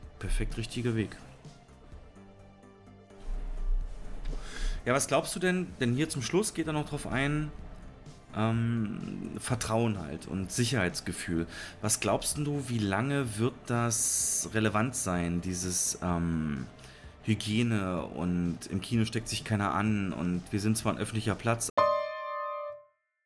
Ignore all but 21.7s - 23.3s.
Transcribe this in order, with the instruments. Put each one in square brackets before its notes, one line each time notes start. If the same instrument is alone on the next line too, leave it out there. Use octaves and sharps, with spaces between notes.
[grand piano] D5 D#5 C6 D#6